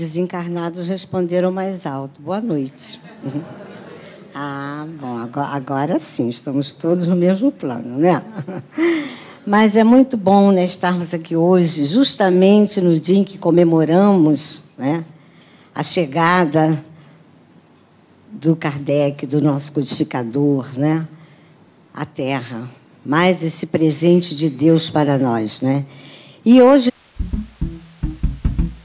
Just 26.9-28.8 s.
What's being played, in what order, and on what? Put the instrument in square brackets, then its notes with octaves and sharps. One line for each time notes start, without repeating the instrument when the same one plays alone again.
[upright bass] F#3
G#3
E3
D#3
C#3
C#3
E3